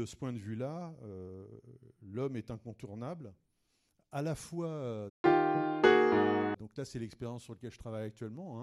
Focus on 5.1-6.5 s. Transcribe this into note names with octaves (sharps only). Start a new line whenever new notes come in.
D#3 F4 G4
D#3
A#3 F#4 G#4
G#2